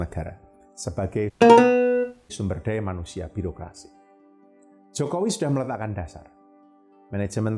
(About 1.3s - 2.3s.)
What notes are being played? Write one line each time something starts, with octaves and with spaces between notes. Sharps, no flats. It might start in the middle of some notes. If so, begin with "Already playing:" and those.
A#3
A#4
B3